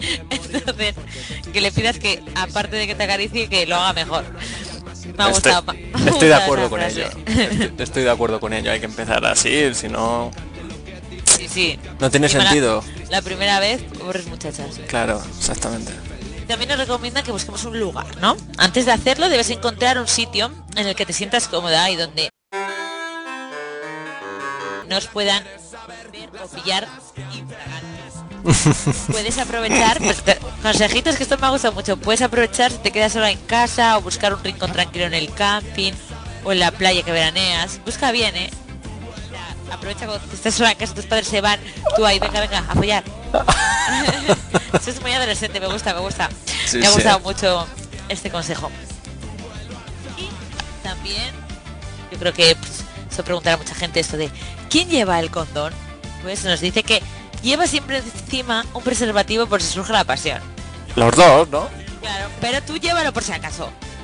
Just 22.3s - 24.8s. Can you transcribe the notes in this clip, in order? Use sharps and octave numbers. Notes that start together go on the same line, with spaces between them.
G3
E4
C4
D3
D#3
C#4
G2
C#3
G2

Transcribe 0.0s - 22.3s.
Entonces, que le pidas que, aparte de que te acaricie, que lo haga mejor. Me ha Estoy, gustado. ma- me ha estoy de acuerdo con ello. Estoy, estoy de acuerdo con ello. Hay que empezar así, si no, Sí, sí. no tiene la- sentido. La, primera vez, pobres muchachas. Claro, exactamente. También nos recomiendan que busquemos un lugar, ¿no? Antes de hacerlo debes encontrar un sitio en el que te sientas cómoda y donde